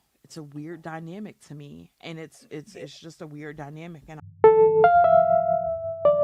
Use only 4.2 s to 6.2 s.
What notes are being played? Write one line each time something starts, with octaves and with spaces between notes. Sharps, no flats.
A4
F5
E5
D5